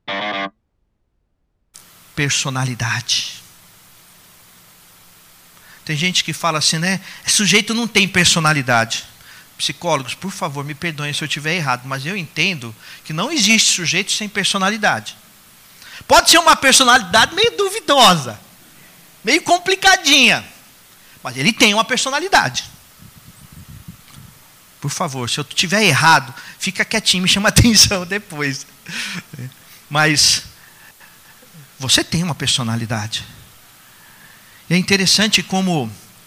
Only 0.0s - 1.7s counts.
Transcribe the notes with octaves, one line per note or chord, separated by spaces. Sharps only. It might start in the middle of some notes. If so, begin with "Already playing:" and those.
G2
G#2
G2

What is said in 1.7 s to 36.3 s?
personalidade. Tem gente que fala assim, né? Sujeito não tem personalidade. Psicólogos, por favor, me perdoem se eu estiver errado, mas eu entendo que não existe sujeito sem personalidade. Pode ser uma personalidade meio duvidosa, meio complicadinha, mas ele tem uma personalidade. Por favor, se eu estiver errado, fica quietinho, me chama atenção depois. Mas você tem uma personalidade. E é interessante como